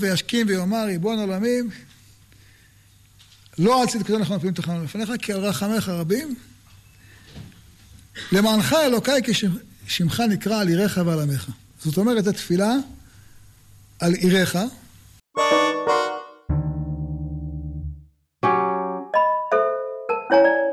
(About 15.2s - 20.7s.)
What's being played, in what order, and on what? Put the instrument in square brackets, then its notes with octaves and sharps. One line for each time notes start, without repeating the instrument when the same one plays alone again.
[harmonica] D4 C#6 [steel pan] A#4 D5 D#5
[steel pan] D#4 B4 D5
[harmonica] F#4 [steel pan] A#4 D5 C6
[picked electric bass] D2 D3 D#3
[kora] F#3 C#4 G4
[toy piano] D#5 B5
A4 C5 E5
A#4 A5
C#4 E4 C#5 G#5 A#5
D5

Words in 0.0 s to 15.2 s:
וישכים ויאמר ריבון עולמים לא על צדקתו אנחנו מפילים תחנו לפניך כי על רחמך רבים למענך אלוקיי כשמך נקרא על עיריך ועל עמך. זאת אומרת התפילה על עיריך,